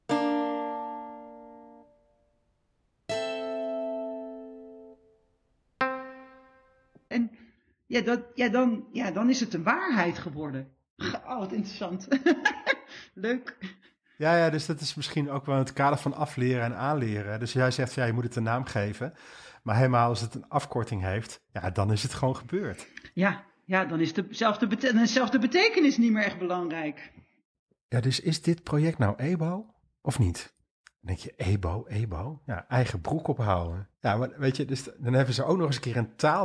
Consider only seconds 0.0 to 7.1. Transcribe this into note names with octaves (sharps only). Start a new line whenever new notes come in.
A#3 D4
C4 A4 E5
C4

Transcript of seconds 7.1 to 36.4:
En ja, dat, ja, dan, ja, dan is het een waarheid geworden. Oh, wat interessant. Leuk. Ja, ja, dus dat is misschien ook wel in het kader van afleren en aanleren. Dus jij zegt, ja, je moet het een naam geven. Maar helemaal als het een afkorting heeft, ja, dan is het gewoon gebeurd. Ja, ja dan is dezelfde, bete betekenis niet meer echt belangrijk. Ja, dus is dit project nou EBO of niet? Dan denk je, EBO, EBO? Ja, eigen broek ophouden. Ja, maar weet je, dus dan hebben ze ook nog eens een keer een taal